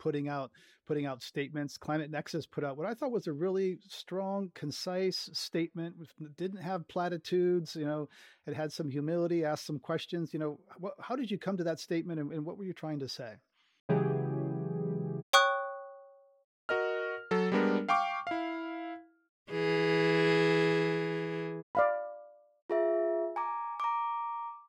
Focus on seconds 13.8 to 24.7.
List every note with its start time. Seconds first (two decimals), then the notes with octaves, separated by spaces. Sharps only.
13.89 C#3 E3 F#3 G#3 G4 G#4
15.33 C#5 G5 C#6 D#6 F#6
16.69 F#4 A#4 D#5 F6
17.31 F#3 A4
17.52 G3 G#3 B3 D4 A#4
17.89 F5 G5 C#6 D6
18.27 E4 F5
19.51 E3 G#4
21.75 D5 F5 B5
22.70 F4 G#4 E5
23.36 G#5 A#5 D6
23.80 A#5 D6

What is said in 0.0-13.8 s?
putting out putting out statements. Climate Nexus put out what I thought was a really strong, concise statement. It Didn't have platitudes. You know, it had some humility. Asked some questions. You know, what, how did you come to that statement, and, and what were you trying to say?